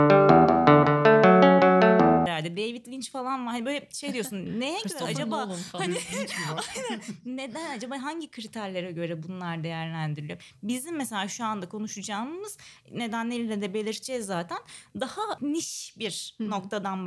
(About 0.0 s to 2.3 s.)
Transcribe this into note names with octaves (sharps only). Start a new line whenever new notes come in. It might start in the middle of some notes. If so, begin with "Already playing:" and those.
Already playing: D3
G3
E2
E2
D3
D3
A3
F#3
C#4
F#3
A3
E2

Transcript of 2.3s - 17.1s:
herhalde. David Lynch falan var. Hani böyle şey diyorsun neye göre acaba hani neden acaba hangi kriterlere göre bunlar değerlendiriliyor? Bizim mesela şu anda konuşacağımız nedenleriyle de belirteceğiz zaten. Daha niş bir noktadan